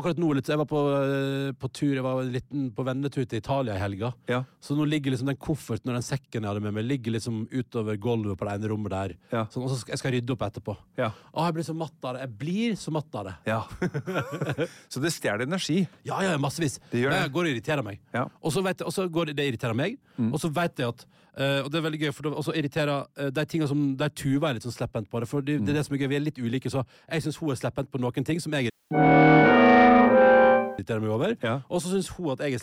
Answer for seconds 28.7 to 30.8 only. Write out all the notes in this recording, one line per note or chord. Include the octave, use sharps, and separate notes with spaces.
D#3 G3 A#3 C#4 F#5
A2 B3 A#4
A#2 G3 G#3 C5 G5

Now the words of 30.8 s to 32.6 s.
irriterer meg over. Ja. Og så syns hun at jeg er